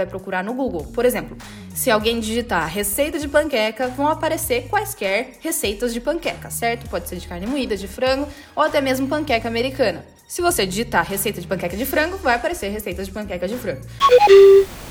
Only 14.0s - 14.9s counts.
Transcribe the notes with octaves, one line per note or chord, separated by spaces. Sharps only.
C#6
B4
G#5
G4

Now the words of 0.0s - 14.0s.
procurar no Google. Por exemplo, se alguém digitar receita de panqueca, vão aparecer quaisquer receitas de panqueca, certo? Pode ser de carne moída, de frango ou até mesmo panqueca americana. Se você digitar receita de panqueca de frango, vai aparecer receitas de panqueca de frango.